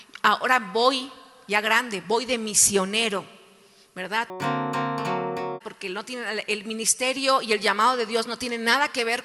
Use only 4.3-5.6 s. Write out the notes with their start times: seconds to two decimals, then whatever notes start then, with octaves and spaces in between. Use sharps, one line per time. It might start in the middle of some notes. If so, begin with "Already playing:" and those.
Already playing: F#3
4.40 D3 A#3 C4
4.73 D3 A#3 C4
4.98 A3
5.05 F#3 A#3
5.37 F#3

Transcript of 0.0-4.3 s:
ahora voy, ya grande, voy de misionero, ¿verdad?